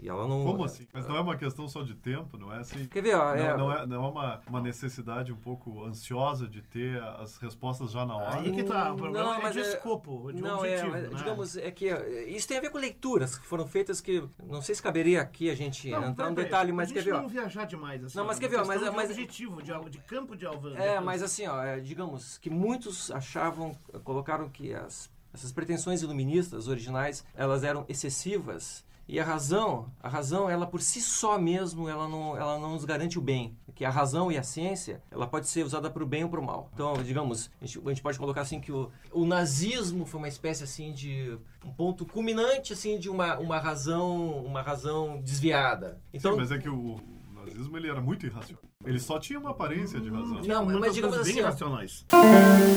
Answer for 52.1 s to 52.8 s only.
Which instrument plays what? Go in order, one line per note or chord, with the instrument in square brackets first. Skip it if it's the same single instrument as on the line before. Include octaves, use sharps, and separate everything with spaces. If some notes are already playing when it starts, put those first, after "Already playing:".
[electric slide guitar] F4
A3
G3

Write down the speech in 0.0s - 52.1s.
E ela não. Como assim? Mas não é uma questão só de tempo, não é assim? Quer ver, ó, Não, é- não é, não é uma, uma necessidade um pouco ansiosa de ter as respostas já na hora? Aí que tá, o problema Não, é mas de é- escopo, de não, objetivo. é, né? digamos, é que é, isso tem a ver com leituras que foram feitas que não sei se caberia aqui a gente Não, entrar no detalhe, mas a quer gente ver, ó. não viajar demais assim. Não, mas é quer ver, ó, mas- de mas- objetivo, de, de campo de alvan. É, mas assim, ó, é, digamos que muitos achavam, colocaram que as, essas pretensões iluministas originais, elas eram excessivas E a razão, a razão, ela por si só mesmo, ela não, ela não nos garante o bem. Que a razão e a ciência, ela pode ser usada para o bem ou para o mal. Então, digamos, a gente, a gente, pode colocar assim que o, o nazismo foi uma espécie assim de um ponto culminante assim de uma, uma razão, uma razão desviada. Então, Sim, mas é que o nazismo ele era muito irracional. Ele só tinha uma aparência de razão. Não, mas, mas digamos assim, bem racionais.